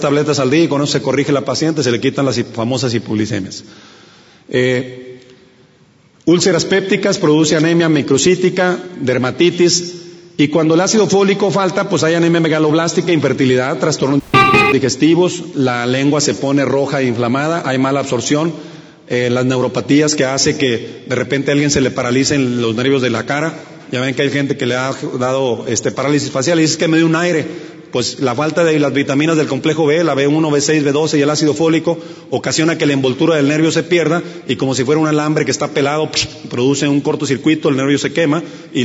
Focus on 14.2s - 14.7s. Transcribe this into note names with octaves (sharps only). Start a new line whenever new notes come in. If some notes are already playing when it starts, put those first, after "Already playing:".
G4
G#4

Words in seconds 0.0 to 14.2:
tabletas al día y con eso se corrige la paciente, se le quitan las famosas hipoglicemias. Eh, Úlceras pépticas produce anemia microcítica, dermatitis, y cuando el ácido fólico falta, pues hay anemia megaloblástica, infertilidad, trastornos